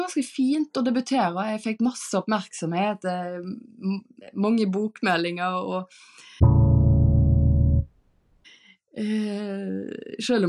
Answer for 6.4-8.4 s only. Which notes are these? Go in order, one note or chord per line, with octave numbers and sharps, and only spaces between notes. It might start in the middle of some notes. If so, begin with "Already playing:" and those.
D#1 A2 C#3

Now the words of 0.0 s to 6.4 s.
ganske fint å debutere. Jeg fikk masse oppmerksomhet, eh, mange bokmeldinger. og